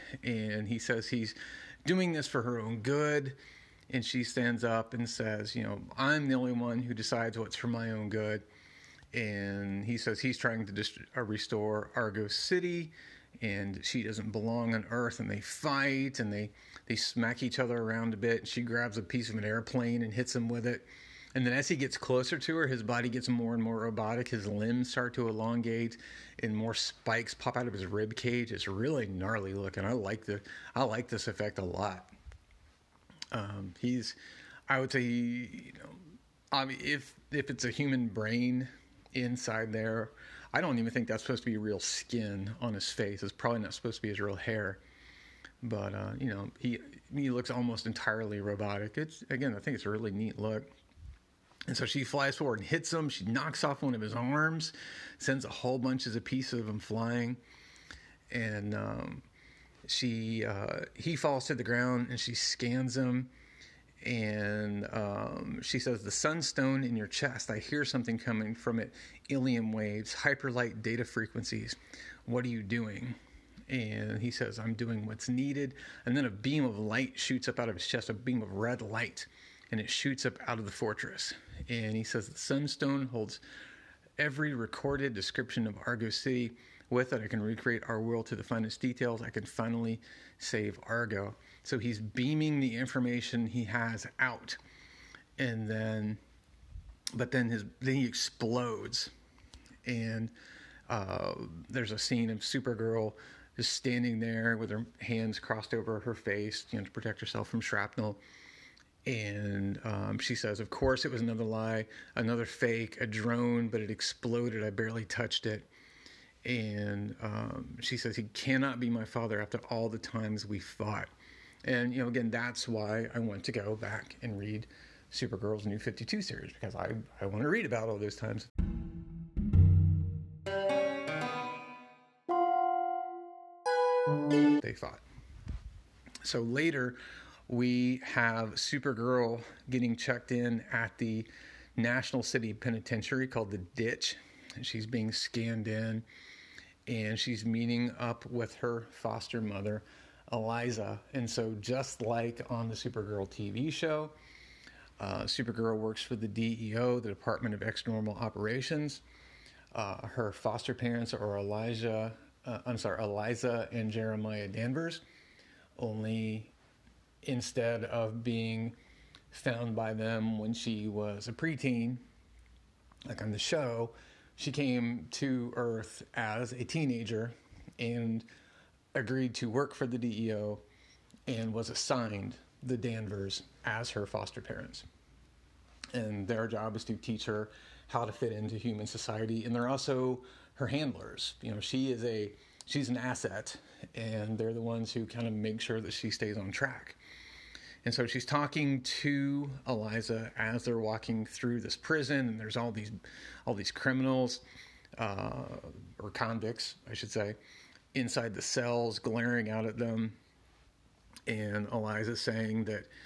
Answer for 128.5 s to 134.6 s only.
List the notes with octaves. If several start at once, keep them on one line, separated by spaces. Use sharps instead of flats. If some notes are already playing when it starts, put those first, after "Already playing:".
E3
G#3
F#2 D#3
G3
C#4
D#3
B3
F4 F5 F#5 C6
B4 G#5
D3
D4 A4